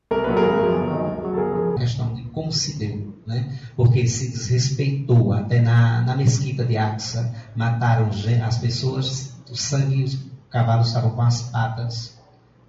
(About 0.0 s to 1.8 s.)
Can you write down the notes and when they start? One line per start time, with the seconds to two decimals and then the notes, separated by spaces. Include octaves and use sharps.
0.11 C2 A#4
0.24 A#2 F#3 B4
0.37 G#4 A#4
0.43 G#1
0.59 F#2 C#3 F3
0.74 G1
0.90 F#2 D#3
1.06 D2
1.22 C#3 F#3
1.33 A4
1.37 G1 G#4 A#4
1.53 C#3 F3